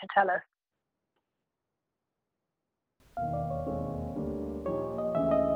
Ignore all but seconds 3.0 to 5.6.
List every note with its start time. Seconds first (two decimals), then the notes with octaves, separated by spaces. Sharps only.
3.17 E1 D#2 D#3 F5
3.33 D5
3.51 C#5
3.67 E1 D#2 D#3 G#3 C4 C#5
4.16 D2 D3 G3 A#3 D4
4.65 A#2 F3 A#3 D#4 G4 C#5
4.98 D#5
5.15 D2 C#3 E3 E5
5.31 D#5